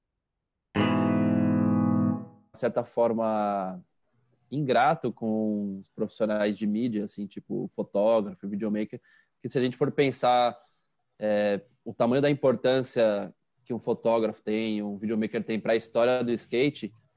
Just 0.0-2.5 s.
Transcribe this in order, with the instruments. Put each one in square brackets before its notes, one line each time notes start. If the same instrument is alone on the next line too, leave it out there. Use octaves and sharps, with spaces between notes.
[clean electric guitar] G#2 B2 E3